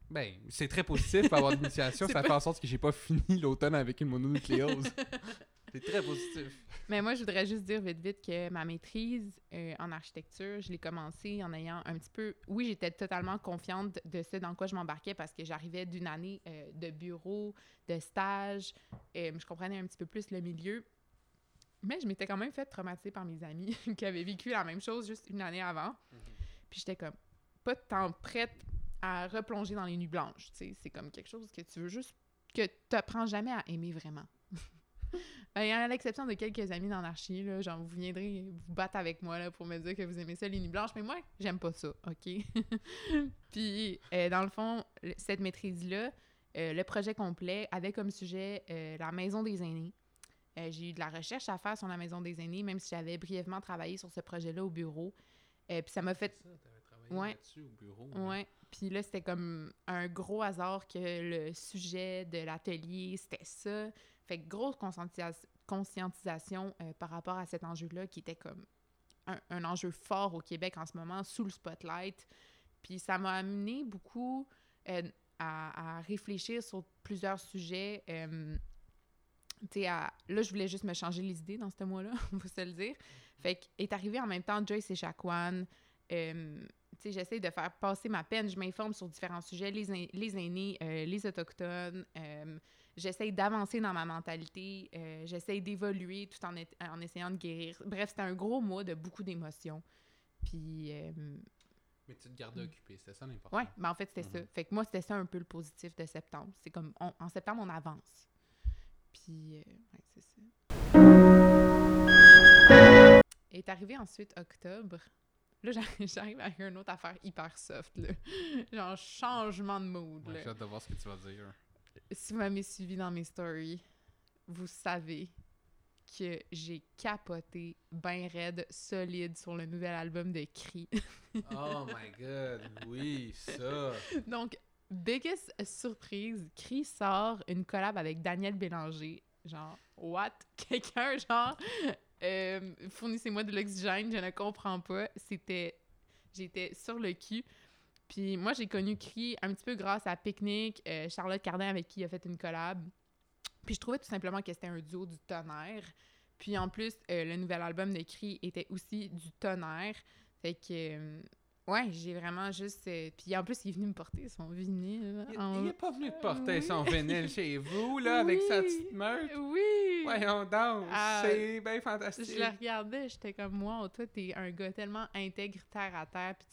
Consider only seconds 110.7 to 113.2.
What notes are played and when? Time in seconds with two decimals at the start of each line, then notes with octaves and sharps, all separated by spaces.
110.94 F#3 D#4
112.10 G#6
112.69 A1 B4 C#5 A#6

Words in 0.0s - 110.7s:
Ben, c'est très positif avoir d'initiation, ça pas- fait en sorte que j'ai pas fini l'automne avec une mononucléose. C'est très positif. Mais moi, je voudrais juste dire vite, vite que ma maîtrise euh, en architecture, je l'ai commencé en ayant un petit peu... Oui, j'étais totalement confiante de ce dans quoi je m'embarquais parce que j'arrivais d'une année euh, de bureau, de stage. euh, je comprenais un petit peu plus le milieu. Mais je m'étais quand même fait traumatiser par mes amis qui avaient vécu la même chose juste une année avant. Puis j'étais comme pas tant prête à replonger dans les nuits blanches. C'est comme quelque chose que tu veux juste... que tu apprends jamais à aimer vraiment. Ben, à l'exception de quelques amis dans l'archi, là, genre, vous viendrez vous battre avec moi là, pour me dire que vous aimez ça, les nuits blanches, mais moi, j'aime pas ça, OK? Puis, euh, dans le fond, cette maîtrise-là, euh, le projet complet avait comme sujet euh, la maison des aînés. J'ai eu de la recherche à faire sur la maison des aînés, même si j'avais brièvement travaillé sur ce projet-là au bureau. Puis ça m'a fait Ça, Ouais. là-dessus au bureau. Ouais. Puis là, c'était comme un gros hasard que le sujet de l'atelier, c'était ça. Fait grosse conscientisation, euh, par rapport à cet enjeu-là qui était comme un, enjeu fort au Québec en ce moment, sous le spotlight. Puis ça m'a amené beaucoup euh, à, réfléchir sur plusieurs sujets. euh, à- là, je voulais juste me changer les idées dans ce mois-là, on va se le dire. Fait que est arrivé en même temps Joyce et Chacuan. Euh, j'essaie de faire passer ma peine, je m'informe sur différents sujets, les, les aînés, euh, les autochtones. J'essaie d'avancer dans ma mentalité, euh, j'essaie d'évoluer tout en, est- en essayant de guérir. Bref, c'était un gros mois de beaucoup d'émotions. Puis, euh, Mais tu te gardais occupé, c'était ça l'important. ouais, ben en fait, c'était ça. Mhm. Fait que moi, c'était ça un peu le positif de septembre. C'est comme, on- en septembre, on avance. Puis, euh, ouais, c'est ça.